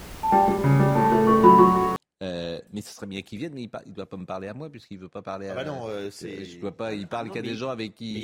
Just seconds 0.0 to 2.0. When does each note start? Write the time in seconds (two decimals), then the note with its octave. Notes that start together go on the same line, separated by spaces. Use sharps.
0.23 A5
0.32 G3 G5
0.48 G3
0.64 C#3
0.79 G3
0.95 A2 A5
1.12 A3
1.27 A3 C#6
1.43 F#3 B5
1.58 F#3 C#6
1.74 F#4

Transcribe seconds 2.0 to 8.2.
Euh, mais ce serait bien qu'il vienne, mais il ne doit pas me parler à moi puisqu'il ne veut pas parler ah à. Bah non, euh, c'est. Je dois pas. Il parle qu'à des gens avec qui.